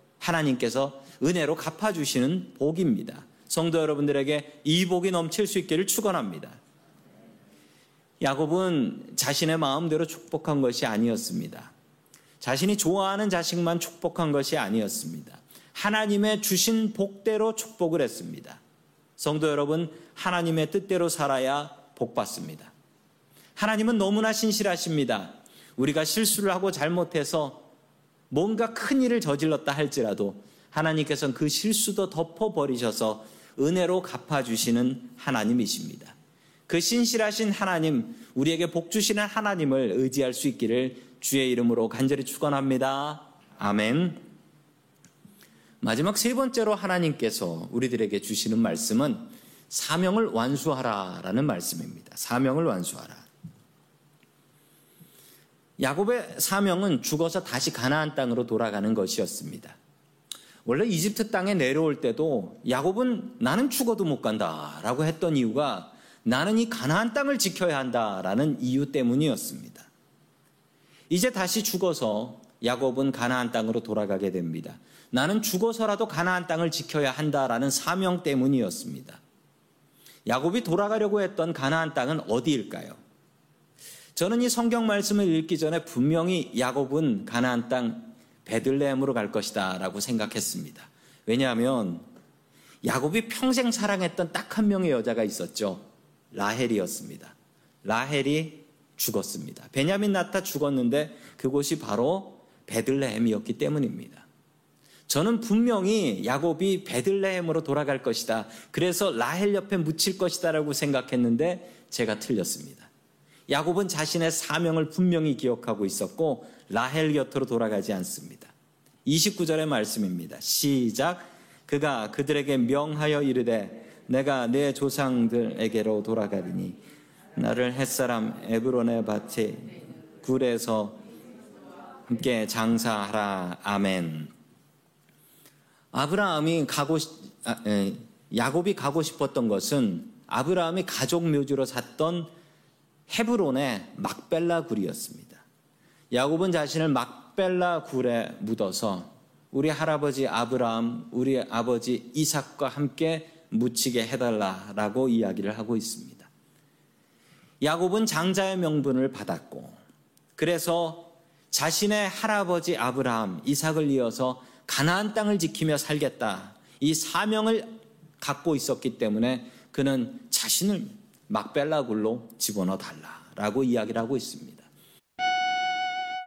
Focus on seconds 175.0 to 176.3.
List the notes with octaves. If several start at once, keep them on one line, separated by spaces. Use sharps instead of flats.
F#5